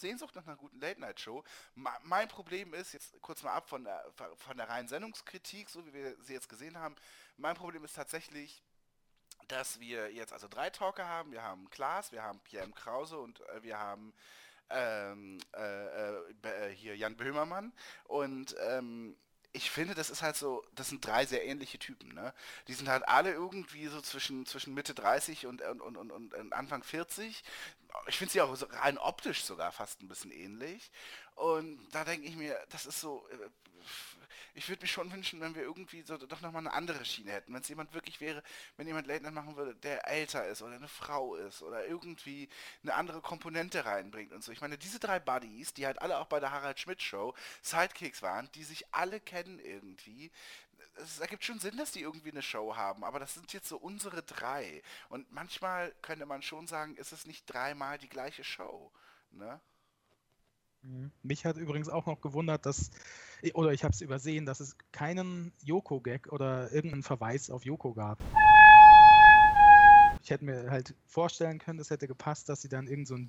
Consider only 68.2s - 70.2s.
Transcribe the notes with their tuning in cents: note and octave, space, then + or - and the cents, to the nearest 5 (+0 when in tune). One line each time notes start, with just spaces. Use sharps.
G#5 +40
G#5 -10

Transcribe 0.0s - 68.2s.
Sehnsucht nach einer guten Late-Night-Show. Ma- Mein Problem ist, jetzt kurz mal ab von der, von der reinen Sendungskritik, so wie wir sie jetzt gesehen haben, mein Problem ist tatsächlich, dass wir jetzt also drei Talker haben. Wir haben Klaas, wir haben Pierre M. Krause und äh, wir haben ähm, äh, äh, äh, hier Jan Böhmermann. Und ähm, ich finde, das ist halt so, das sind drei sehr ähnliche Typen, ne? Die sind halt alle irgendwie so zwischen, zwischen Mitte 30 und, und, und, und, und Anfang 40. Ich finde sie auch rein optisch sogar fast ein bisschen ähnlich. Und da denke ich mir, das ist so, äh, ich würde mich schon wünschen, wenn wir irgendwie so doch nochmal eine andere Schiene hätten. Wenn es jemand wirklich wäre, wenn jemand Late Night machen würde, der älter ist oder eine Frau ist oder irgendwie eine andere Komponente reinbringt und so. Ich meine, diese drei Buddies, die halt alle auch bei der Harald Schmidt Show Sidekicks waren, die sich alle kennen irgendwie. Es ergibt schon Sinn, dass die irgendwie eine Show haben, aber das sind jetzt so unsere drei. Und manchmal könnte man schon sagen, ist es nicht dreimal die gleiche Show. Ne? Mich hat übrigens auch noch gewundert, dass, oder ich habe es übersehen, dass es keinen Yoko-Gag oder irgendeinen Verweis auf Yoko gab.